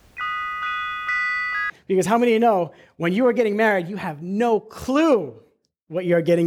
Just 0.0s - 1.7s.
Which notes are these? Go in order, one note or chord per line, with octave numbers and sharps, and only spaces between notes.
D#6 F#6 B6 D#7
D#6 F#6 B6 D#7
D#6 F#6 B6 D#7
D#6 G#6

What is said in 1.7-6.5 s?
Because how many you know when you are getting married, you have no clue what you're getting